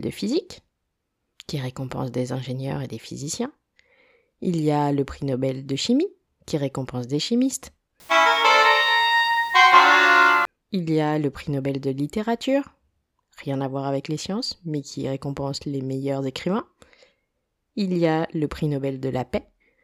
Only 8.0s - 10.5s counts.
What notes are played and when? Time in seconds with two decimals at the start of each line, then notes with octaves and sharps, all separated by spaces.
8.11 C#4 E4
8.25 A#4
8.44 A4 C5 D5
8.64 A#5
9.55 F#4 G5 C6
9.73 F#3 D4 F4